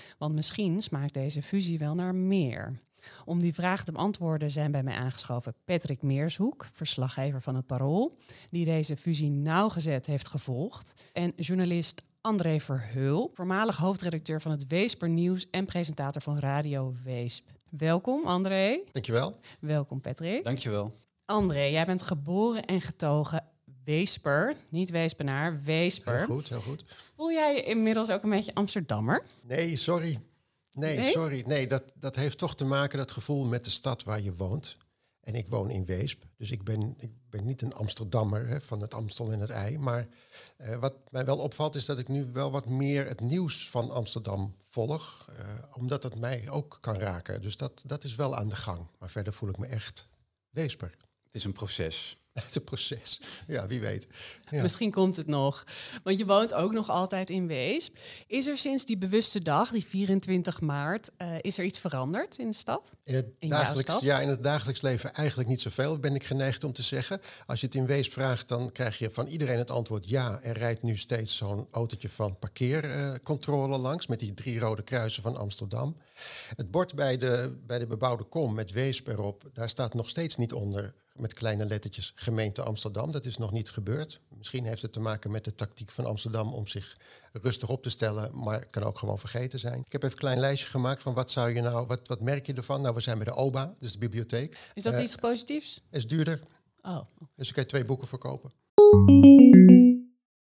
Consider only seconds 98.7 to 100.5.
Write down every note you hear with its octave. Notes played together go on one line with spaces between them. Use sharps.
G#4
G2
C#4
C#4
B3
F#3
B3